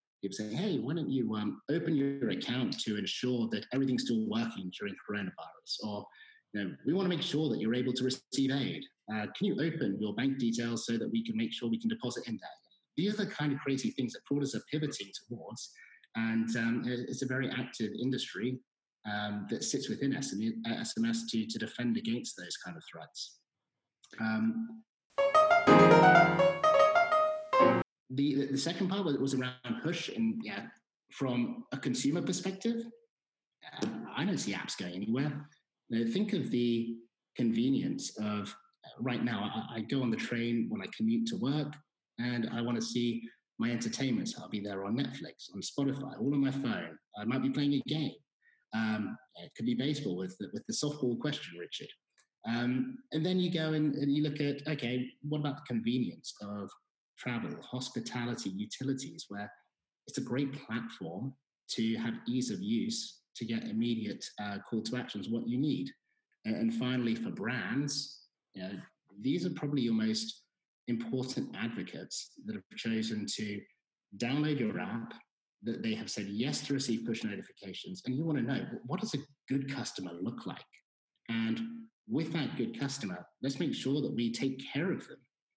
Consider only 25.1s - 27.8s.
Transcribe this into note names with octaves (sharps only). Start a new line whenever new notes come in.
C#5
D#5
F5
F2 D#3 G#3 C4 G#4
G#4
A#4
F#5
F5
C#5
D#5
C#5
D#5
F5
D#5
C5
A#2 F#3 C4 C#5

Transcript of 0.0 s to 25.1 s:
people saying, hey, why don't you um, open your account to ensure that everything's still working during coronavirus? Or, you know, we want to make sure that you're able to receive aid. Uh, can you open your bank details so that we can make sure we can deposit in there? These are the kind of crazy things that fraudsters are pivoting towards. And um, it's a very active industry um, that sits within SMS to, to defend against those kind of threats. Um,